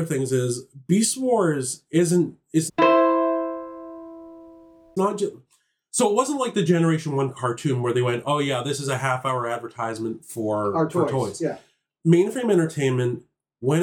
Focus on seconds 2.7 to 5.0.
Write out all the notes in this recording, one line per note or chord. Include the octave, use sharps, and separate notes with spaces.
E4 C5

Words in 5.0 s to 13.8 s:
not just so it wasn't like the Generation One cartoon where they went, oh yeah, this is a half hour advertisement for, Our for toys, yeah. Mainframe Entertainment went